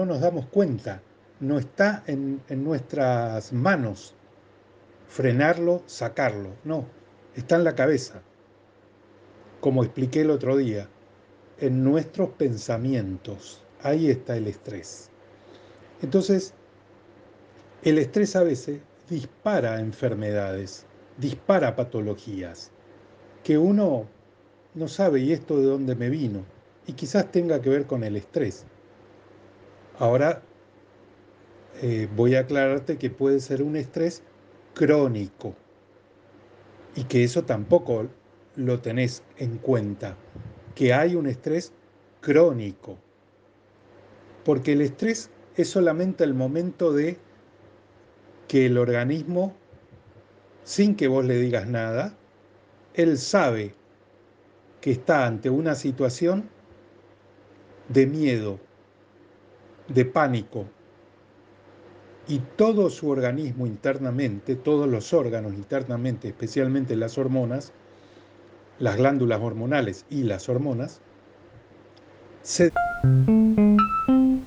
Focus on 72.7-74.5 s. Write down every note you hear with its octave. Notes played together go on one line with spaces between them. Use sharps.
F5
C3
A3
G#3
E6
C4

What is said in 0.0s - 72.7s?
nos damos cuenta, no está en, en nuestras manos frenarlo, sacarlo, no, está en la cabeza, como expliqué el otro día, en nuestros pensamientos. Ahí está el estrés. Entonces, el estrés a veces dispara enfermedades, dispara patologías, que uno no sabe, ¿y esto de dónde me vino? Y quizás tenga que ver con el estrés. Ahora eh, voy a aclararte que puede ser un estrés crónico y que eso tampoco lo tenés en cuenta, que hay un estrés crónico porque el estrés es solamente el momento de que el organismo, sin que vos le digas nada, él sabe que está ante una situación de miedo, de pánico, y todo su organismo internamente, todos los órganos internamente, especialmente las hormonas, las glándulas hormonales y las hormonas, se